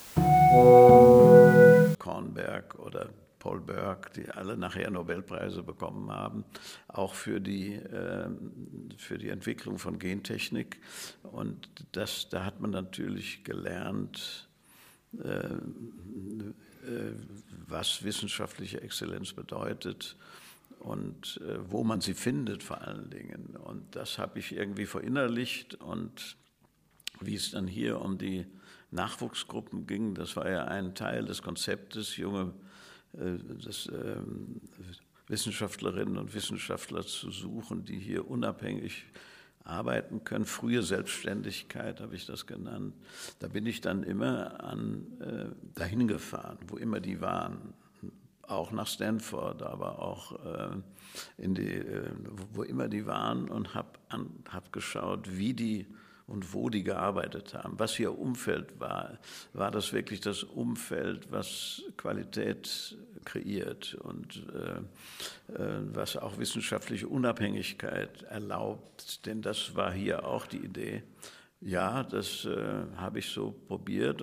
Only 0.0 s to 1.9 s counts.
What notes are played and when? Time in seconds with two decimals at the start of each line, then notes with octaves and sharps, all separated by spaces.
0.17 D2 D#3 F3 F#5
0.53 B2
0.89 F2 C#3 A#3
1.19 D#3 E3 G#3 B4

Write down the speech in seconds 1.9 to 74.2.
Kornberg oder Paul Burke, die alle nachher Nobelpreise bekommen haben, auch für die, äh, für die Entwicklung von Gentechnik. Und das, da hat man natürlich gelernt, was wissenschaftliche Exzellenz bedeutet und äh, wo man sie findet vor allen Dingen. Und das habe ich irgendwie verinnerlicht und wie es dann hier um die Nachwuchsgruppen ging, das war ja ein Teil des Konzeptes, junge äh, das, äh, Wissenschaftlerinnen und Wissenschaftler zu suchen, die hier unabhängig arbeiten können. Frühe Selbstständigkeit habe ich das genannt. Da bin ich dann immer an, äh, dahin gefahren, wo immer die waren. Auch nach Stanford, aber auch äh, in die, äh, wo immer die waren und habe hab geschaut, wie die und wo die gearbeitet haben, was ihr Umfeld war. War das wirklich das Umfeld, was Qualität kreiert und äh, äh, was auch wissenschaftliche Unabhängigkeit erlaubt? Denn das war hier auch die Idee. Ja, das äh, habe ich so probiert